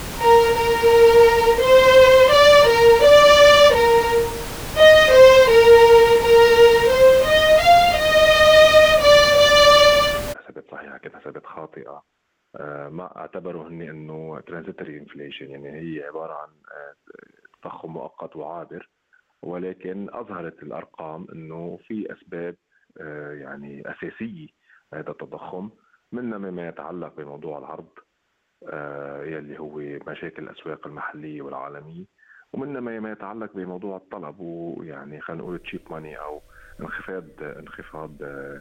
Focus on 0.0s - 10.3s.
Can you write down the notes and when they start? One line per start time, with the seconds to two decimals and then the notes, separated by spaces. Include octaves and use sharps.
0.21 A#4
0.56 A#4
1.62 C5
2.32 D5
2.68 A#4
3.04 D5
3.74 A#4
4.79 D#5
5.14 C5
5.50 A#4
6.20 A#4
6.91 C5
7.26 D#5
7.61 F5
7.97 D#5
9.03 D5
9.38 D5